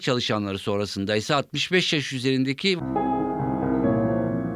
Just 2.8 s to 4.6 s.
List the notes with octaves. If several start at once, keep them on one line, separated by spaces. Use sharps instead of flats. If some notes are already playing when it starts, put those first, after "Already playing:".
Already playing: C2
C3 G#4
D#3
C2
C2 A#4
A#2 C#5
F3
C2